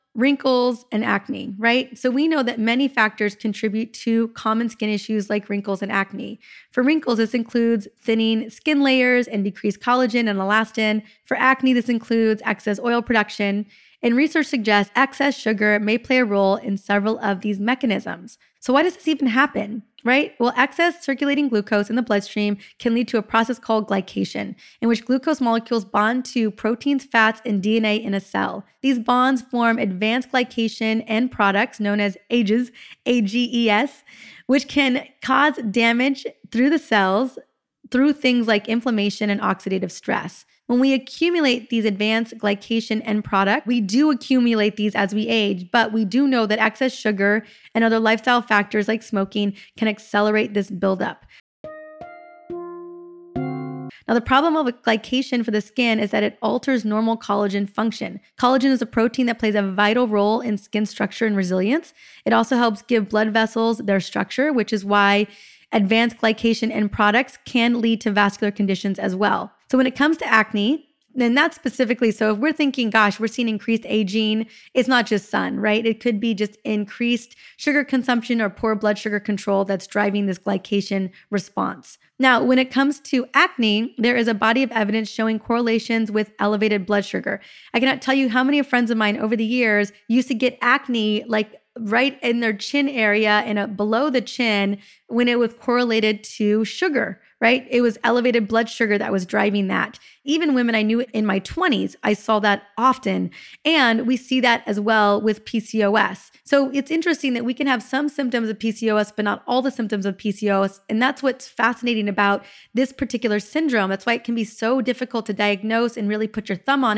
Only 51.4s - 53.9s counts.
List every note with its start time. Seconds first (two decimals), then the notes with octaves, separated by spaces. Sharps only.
51.64 D#5
52.01 F5
52.50 F4
53.36 D3 C4 F#4 F5